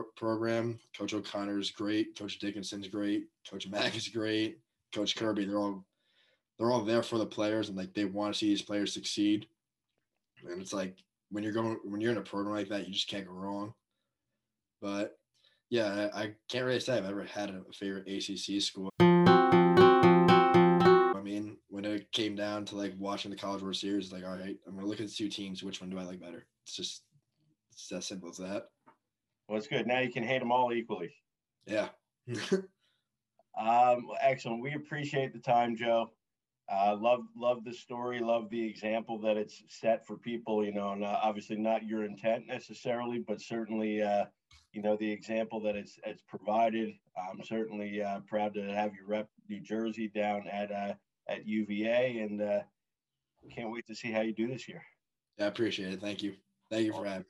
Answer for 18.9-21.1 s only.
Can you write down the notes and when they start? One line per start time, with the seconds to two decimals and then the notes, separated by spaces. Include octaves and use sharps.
19.00 F3
19.26 C4 F#4
19.52 F3
19.77 C4 F#4
20.03 F3
20.28 C4 F#4
20.54 F3
20.80 C4 F#4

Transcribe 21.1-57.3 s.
I mean, when it came down to like watching the College World Series, like, all right, I'm gonna look at the two teams. Which one do I like better? It's just it's as simple as that. Well, it's good. Now you can hate them all equally. Yeah. um, excellent. We appreciate the time, Joe. Uh, love love the story. Love the example that it's set for people. You know, and uh, obviously not your intent necessarily, but certainly uh, you know the example that it's it's provided. I'm certainly uh, proud to have you rep New Jersey down at uh, at UVA, and uh, can't wait to see how you do this year. I appreciate it. Thank you. Thank you for having